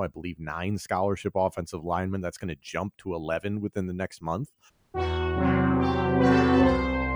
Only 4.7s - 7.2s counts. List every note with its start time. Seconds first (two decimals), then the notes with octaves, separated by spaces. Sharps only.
4.94 E2 F#4
5.35 C3 F#3 C4
5.76 E2 G4
6.18 C3 F#3 C4 B4
6.28 A4
6.39 B4
6.53 B4
6.59 C2 C5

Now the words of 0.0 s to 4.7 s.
I believe nine scholarship offensive linemen. That's going to jump to 11 within the next month,